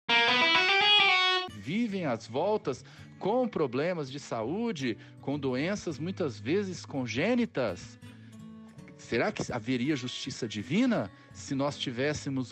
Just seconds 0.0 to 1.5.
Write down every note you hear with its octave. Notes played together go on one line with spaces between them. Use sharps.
A#3
B3
E4
F#4
G4
G#4
G4
F#4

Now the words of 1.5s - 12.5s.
vivem às voltas com problemas de saúde, com doenças muitas vezes congênitas. Será que haveria justiça divina se nós tivéssemos